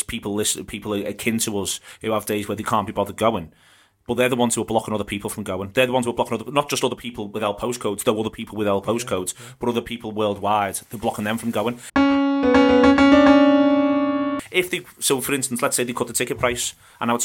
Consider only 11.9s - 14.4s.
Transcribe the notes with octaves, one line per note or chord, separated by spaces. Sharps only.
C#4
B3
C#4
B3
C#4
C#4
D4
C#4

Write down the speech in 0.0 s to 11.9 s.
people listen, people akin to us who have days where they can't be bothered going. But they're the ones who are blocking other people from going. They're the ones who are blocking other, not just other people with L postcodes, though other people with L postcodes, but other people worldwide. They're blocking them from going.